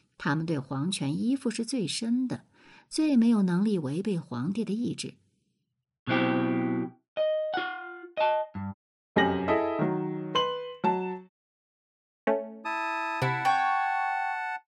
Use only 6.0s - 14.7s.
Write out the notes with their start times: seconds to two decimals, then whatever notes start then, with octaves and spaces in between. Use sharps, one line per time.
6.07 B2 F#3 C4 E4 G4
7.17 D#5
7.54 F4 F#5
8.17 D#5 A5
8.55 G2
9.16 F1 F#2 G4 G#5 A#6 F#7
9.48 E4 G#4 A4 D#5 E5
9.79 D#3 F#3
10.35 B4 C6 F#7
10.84 F#3 A5
12.27 A3 C#4
12.65 E4 A5 D#6
13.22 C3 E4 F#5 A5
13.45 C#5 G5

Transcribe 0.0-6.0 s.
他们对皇权依附是最深的，最没有能力违背皇帝的意志。